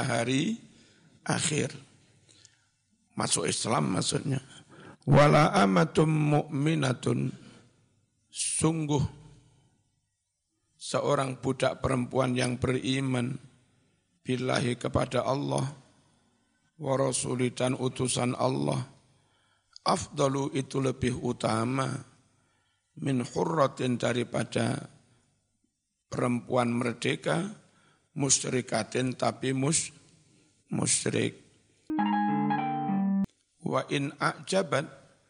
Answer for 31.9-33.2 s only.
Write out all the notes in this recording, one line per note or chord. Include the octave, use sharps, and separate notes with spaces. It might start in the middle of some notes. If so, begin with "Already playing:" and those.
Already playing: D#4
G#3 G#5
A#5
G#5
D3
G#5
A#3 G5
G3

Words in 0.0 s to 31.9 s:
hari akhir. Masuk Islam maksudnya. Wala amatum mu'minatun sungguh seorang budak perempuan yang beriman billahi kepada Allah wa rasuli dan utusan Allah afdalu itu lebih utama min hurratin daripada perempuan merdeka musyrikatin tapi mus musyrik